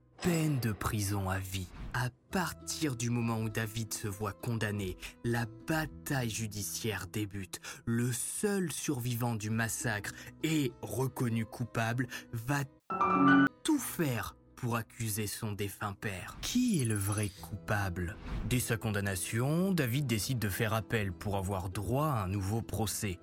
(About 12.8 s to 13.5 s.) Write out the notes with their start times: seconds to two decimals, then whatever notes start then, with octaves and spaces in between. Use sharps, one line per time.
12.90 F#3 E6
13.01 D6
13.10 E6
13.15 C#3
13.28 F#6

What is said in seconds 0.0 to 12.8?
peine de prison à vie. À partir du moment où David se voit condamné, la bataille judiciaire débute. Le seul survivant du massacre et reconnu coupable va